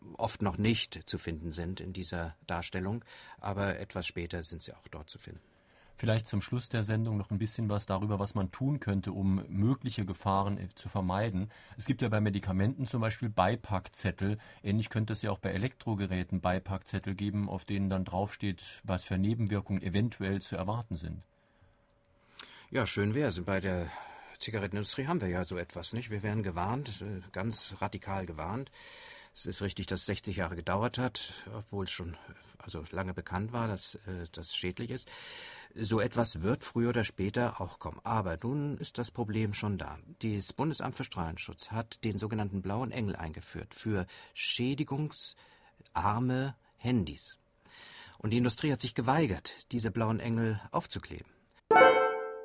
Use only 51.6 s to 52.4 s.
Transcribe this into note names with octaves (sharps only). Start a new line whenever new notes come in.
A4 C5 F#5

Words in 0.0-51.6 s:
oft noch nicht zu finden sind in dieser Darstellung, aber etwas später sind sie auch dort zu finden. Vielleicht zum Schluss der Sendung noch ein bisschen was darüber, was man tun könnte, um mögliche Gefahren äh, zu vermeiden. Es gibt ja bei Medikamenten zum Beispiel Beipackzettel. Ähnlich könnte es ja auch bei Elektrogeräten Beipackzettel geben, auf denen dann draufsteht, was für Nebenwirkungen eventuell zu erwarten sind. Ja, schön wäre es. Bei der Zigarettenindustrie haben wir ja so etwas, nicht? Wir werden gewarnt, äh, ganz radikal gewarnt. Es ist richtig, dass es 60 Jahre gedauert hat, obwohl es schon also lange bekannt war, dass äh, das schädlich ist. So etwas wird früher oder später auch kommen. Aber nun ist das Problem schon da. Das Bundesamt für Strahlenschutz hat den sogenannten blauen Engel eingeführt für schädigungsarme Handys. Und die Industrie hat sich geweigert, diese blauen Engel aufzukleben.